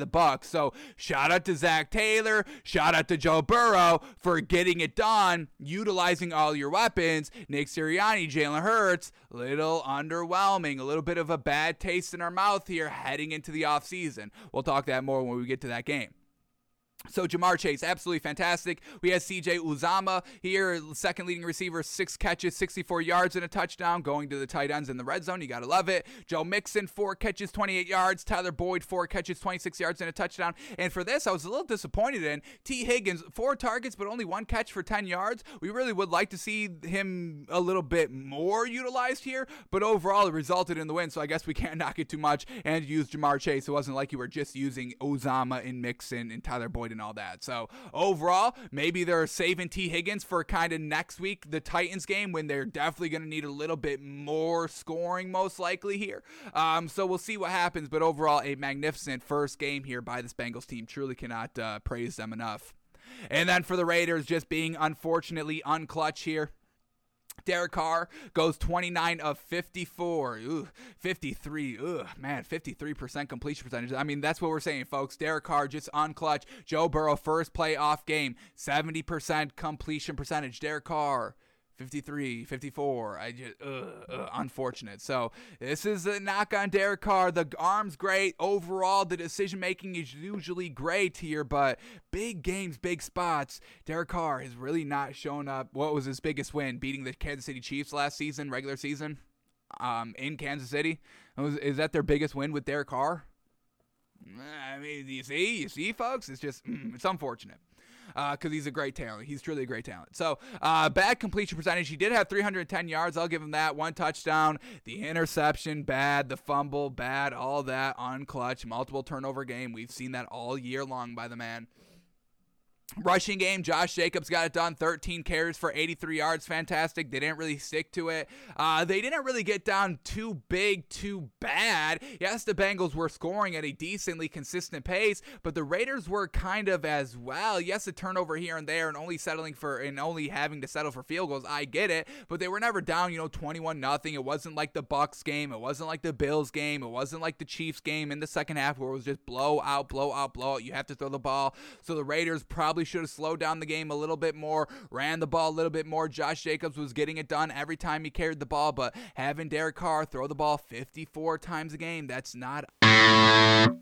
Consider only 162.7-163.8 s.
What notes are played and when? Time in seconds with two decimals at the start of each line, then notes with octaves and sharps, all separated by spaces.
162.83 A2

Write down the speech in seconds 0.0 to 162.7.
the Bucks. So shout out to Zac Taylor, shout out to Joe Burrow for getting it done, utilizing all your weapons. Nick Sirianni, Jalen Hurts, little underwhelming, a little bit of a bad taste in our mouth here heading into the offseason. We'll talk that more when we get to that game. So Ja'Marr Chase, absolutely fantastic. We had CJ Uzomah here, second leading receiver, six catches, 64 yards and a touchdown, going to the tight ends in the red zone. You gotta love it. Joe Mixon, four catches, 28 yards. Tyler Boyd, four catches, 26 yards and a touchdown. And for this, I was a little disappointed in Tee Higgins, four targets but only one catch for 10 yards. We really would like to see him a little bit more utilized here, but overall it resulted in the win. So I guess we can't knock it too much and use Ja'Marr Chase. It wasn't like you were just using Uzomah and Mixon and Tyler Boyd and all that. So overall, maybe they're saving Tee Higgins for kind of next week, the Titans game, when they're definitely going to need a little bit more scoring, most likely here. Um, so we'll see what happens. But overall, a magnificent first game here by this Bengals team. Truly cannot uh, praise them enough. And then for the Raiders, just being unfortunately unclutch here. Derek Carr goes 29 of 54. Ooh, 53. Ooh, man, 53% completion percentage. I mean, that's what we're saying, folks. Derek Carr just on clutch. Joe Burrow, first playoff game, 70% completion percentage. Derek Carr 53, 54. I just, uh, uh, unfortunate. So this is a knock on Derek Carr. The arm's great. Overall, the decision making is usually great here, but big games, big spots. Derek Carr has really not shown up. What was his biggest win? Beating the Kansas City Chiefs last season, regular season, um, in Kansas City. Was, is that their biggest win with Derek Carr? I mean, you see, you see, folks, it's just, mm, it's unfortunate because uh, he's a great talent. He's truly a great talent. So, uh, bad completion percentage. He did have 310 yards. I'll give him that. One touchdown. The interception, bad. The fumble, bad. All that on clutch. Multiple turnover game. We've seen that all year long by the man. Rushing game, Josh Jacobs got it done. 13 carries for 83 yards. Fantastic. They didn't really stick to it. Uh, they didn't really get down too big, too bad. Yes, the Bengals were scoring at a decently consistent pace, but the Raiders were kind of as well. Yes, a turnover here and there and only settling for and only having to settle for field goals. I get it, but they were never down, you know, 21 nothing. It wasn't like the Bucks game. It wasn't like the Bills game. It wasn't like the Chiefs game in the second half where it was just blow out, blow out, blow out. You have to throw the ball. So the Raiders probably probably should have slowed down the game a little bit more, ran the ball a little bit more. Josh Jacobs was getting it done every time he carried the ball, but having Derek Carr throw the ball 54 times a game, that's not